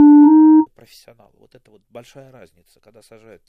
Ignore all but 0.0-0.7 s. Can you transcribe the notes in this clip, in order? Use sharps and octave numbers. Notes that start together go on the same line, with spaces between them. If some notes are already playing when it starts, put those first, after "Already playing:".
Already playing: D4
D#4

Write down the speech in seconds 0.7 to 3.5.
профессионалы. Вот это вот большая разница. Когда сажают